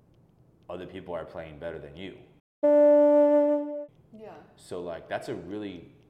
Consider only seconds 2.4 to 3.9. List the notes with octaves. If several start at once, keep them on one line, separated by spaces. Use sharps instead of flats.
D4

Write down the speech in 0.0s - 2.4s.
other people are playing better than you.